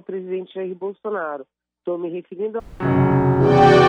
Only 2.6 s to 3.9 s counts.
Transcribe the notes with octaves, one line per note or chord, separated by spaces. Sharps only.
F1 C#3 F#3
E2 F#4 D5 G5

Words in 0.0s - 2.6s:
presidente Jair Bolsonaro, estou me referindo